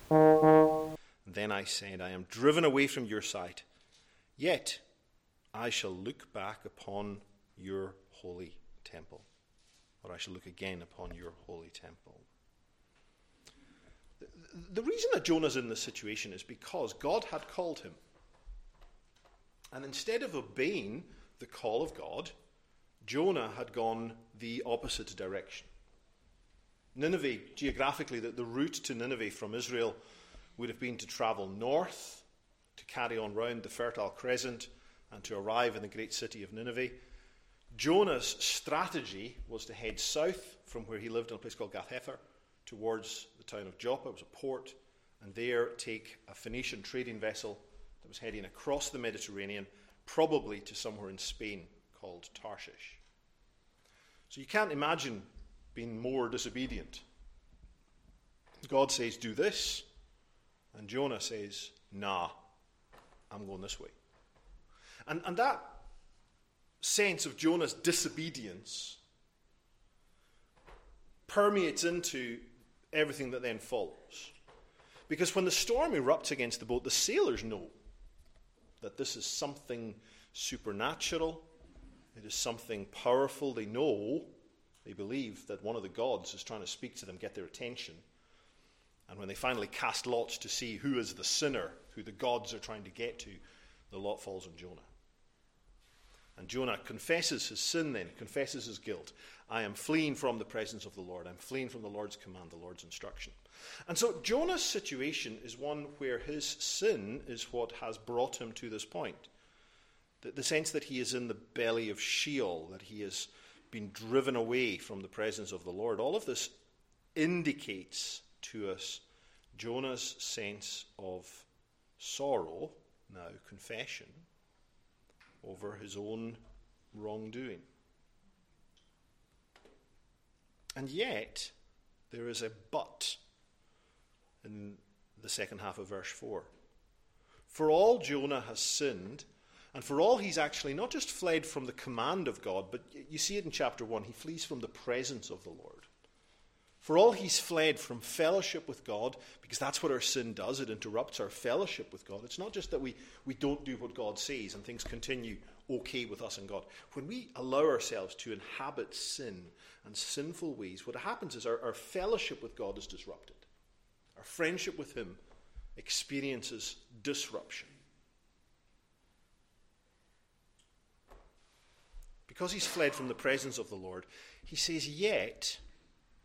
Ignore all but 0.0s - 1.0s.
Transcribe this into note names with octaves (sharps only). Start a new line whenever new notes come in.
D#3
D#3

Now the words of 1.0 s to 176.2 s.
And then I said, I am driven away from your sight. Yet I shall look back upon your holy temple, or I shall look again upon your holy temple. The reason that Jonah's in this situation is because God had called him. And instead of obeying the call of God, Jonah had gone the opposite direction. Nineveh, geographically, the, the route to Nineveh from Israel would have been to travel north, to carry on round the Fertile Crescent, and to arrive in the great city of Nineveh. Jonah's strategy was to head south from where he lived in a place called Gath-hepher towards the town of Joppa. It was a port, and there take a Phoenician trading vessel that was heading across the Mediterranean, probably to somewhere in Spain called Tarshish. So you can't imagine being more disobedient. God says, Do this, and Jonah says, Nah, I'm going this way. And, and that sense of Jonah's disobedience permeates into everything that then follows. Because when the storm erupts against the boat, the sailors know that this is something supernatural, it is something powerful. They know, they believe that one of the gods is trying to speak to them, get their attention. And when they finally cast lots to see who is the sinner, who the gods are trying to get to, the lot falls on Jonah. And Jonah confesses his sin then, confesses his guilt. I am fleeing from the presence of the Lord. I'm fleeing from the Lord's command, the Lord's instruction. And so Jonah's situation is one where his sin is what has brought him to this point. The, the sense that he is in the belly of Sheol, that he has been driven away from the presence of the Lord. All of this indicates to us Jonah's sense of sorrow, now confession, over his own wrongdoing. And yet, there is a but in the second half of verse 4. For all Jonah has sinned, and for all he's actually not just fled from the command of God, but you see it in chapter 1, he flees from the presence of the Lord. For all he's fled from fellowship with God, because that's what our sin does, it interrupts our fellowship with God. It's not just that we, we don't do what God says and things continue okay with us and God. When we allow ourselves to inhabit sin and sinful ways, what happens is our, our fellowship with God is disrupted. Our friendship with Him experiences disruption. Because he's fled from the presence of the Lord, he says, Yet